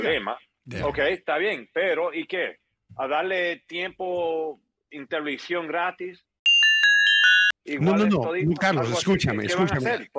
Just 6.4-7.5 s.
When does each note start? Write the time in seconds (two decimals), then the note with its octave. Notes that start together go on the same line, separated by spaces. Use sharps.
6.46 F7
6.63 A6
6.83 G#6
7.07 G7
7.24 F#6